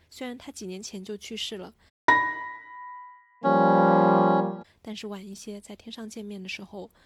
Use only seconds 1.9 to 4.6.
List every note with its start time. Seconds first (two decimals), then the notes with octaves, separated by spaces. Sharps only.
2.08 B5 A#6
3.44 F3 G3 A#3 C#4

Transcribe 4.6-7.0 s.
但是晚一些在天上见面的时候，